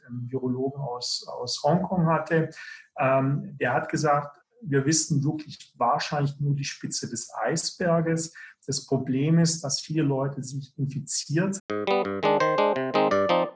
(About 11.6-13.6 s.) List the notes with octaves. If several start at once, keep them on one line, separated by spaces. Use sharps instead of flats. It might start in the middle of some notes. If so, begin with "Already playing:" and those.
G#2
G3 B3
G2
D#3 G#3 D4
D#3 C5
G#3 D4
C3
D#3 G#3 C4 D#4
G2 D5
F3 C4 D#4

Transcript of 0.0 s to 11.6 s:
einem Virologen aus, aus Hongkong hatte, ähm, der hat gesagt, wir wissen wirklich wahrscheinlich nur die Spitze des Eisberges. Das Problem ist, dass viele Leute sich infiziert